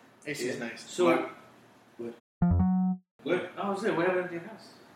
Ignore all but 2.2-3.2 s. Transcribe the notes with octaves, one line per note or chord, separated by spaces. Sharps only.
F3
F2
F#3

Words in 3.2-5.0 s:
Good. Oh, I was there. What happened to your house?